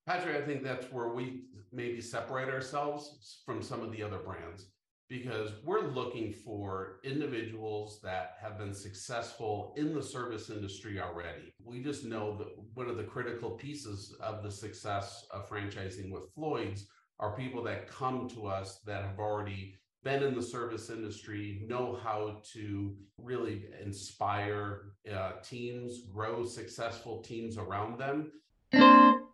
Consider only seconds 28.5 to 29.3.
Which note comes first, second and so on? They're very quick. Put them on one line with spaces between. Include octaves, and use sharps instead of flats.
C4 D4 A#3 C5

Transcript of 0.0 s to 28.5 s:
Patrick, I think that's where we maybe separate ourselves from some of the other brands because we're looking for individuals that have been successful in the service industry already. We just know that one of the critical pieces of the success of franchising with Floyd's are people that come to us that have already been in the service industry, know how to really inspire uh, teams, grow successful teams around them,